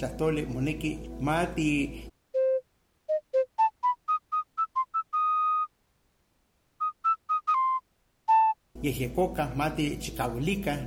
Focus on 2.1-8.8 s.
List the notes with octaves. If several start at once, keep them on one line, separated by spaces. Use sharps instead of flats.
C5
D#5
C5
A5
B5
D#6
D#6
E6
C6
E6
D#6
D#6
E6
D#6
D#6
C6
A5